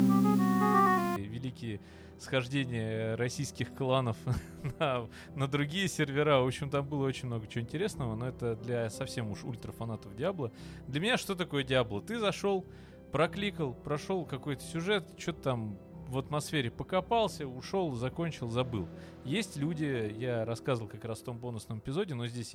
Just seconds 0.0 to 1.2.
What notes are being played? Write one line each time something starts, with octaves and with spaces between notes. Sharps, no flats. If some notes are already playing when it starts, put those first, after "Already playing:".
Already playing: B2 G3 C4
G4
G#4
F#4
G#4
G4
F#4
F4